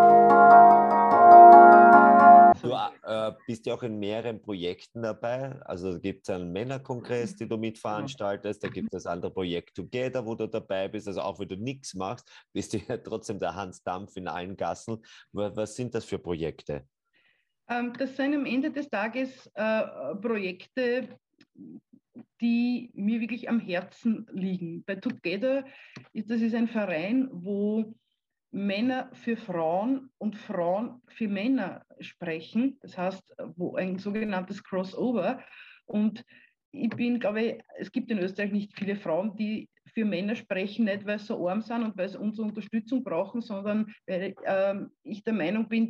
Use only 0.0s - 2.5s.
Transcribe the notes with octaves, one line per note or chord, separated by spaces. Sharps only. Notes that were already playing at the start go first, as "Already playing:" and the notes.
Already playing: D#3 G#3 F4 G#4 A#4
D#4
C#4 F4
D#4 F#4
D#4
D#4
A#2 G#3 C#4 F4
D#4
C#4
D#4
C#4 F4
C#4 F4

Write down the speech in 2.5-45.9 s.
So. Du äh, bist ja auch in mehreren Projekten dabei. Also gibt es einen Männerkongress, den du mitveranstaltest, da gibt es das andere Projekt Together, wo du dabei bist. Also auch wenn du nichts machst, bist du ja trotzdem der Hans Dampf in allen Gassen. Was sind das für Projekte? Ähm, das sind am Ende des Tages äh, Projekte, die mir wirklich am Herzen liegen. Bei Together ist das ist ein Verein, wo Männer für Frauen und Frauen für Männer sprechen. Das heißt, wo ein sogenanntes Crossover. Und ich bin, glaube ich, es gibt in Österreich nicht viele Frauen, die für Männer sprechen, nicht weil sie so arm sind und weil sie unsere Unterstützung brauchen, sondern weil ähm, ich der Meinung bin,